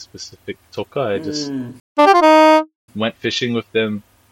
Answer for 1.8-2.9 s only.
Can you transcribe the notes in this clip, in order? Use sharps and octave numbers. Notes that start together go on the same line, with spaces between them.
D4
G4
F4
D#4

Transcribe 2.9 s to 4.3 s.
went fishing with them